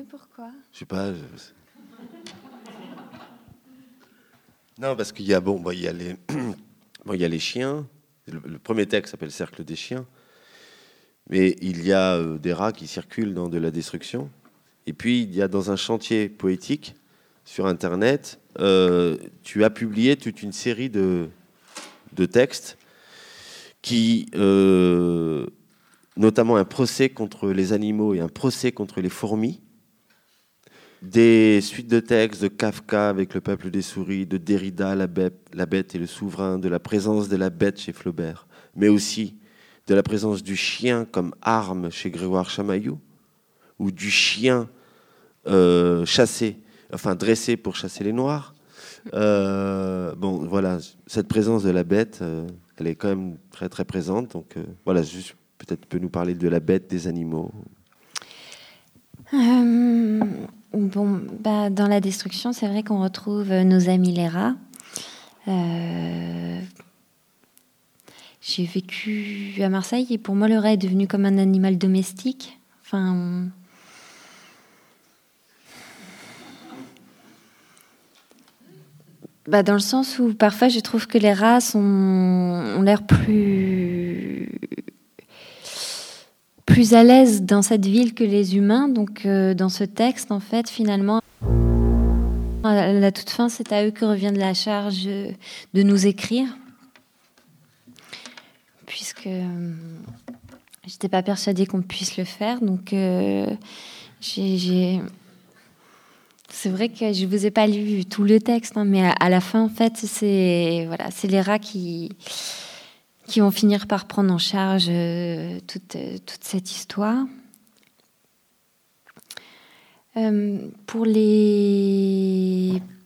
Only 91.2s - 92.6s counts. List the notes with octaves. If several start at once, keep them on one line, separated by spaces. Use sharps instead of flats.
A#1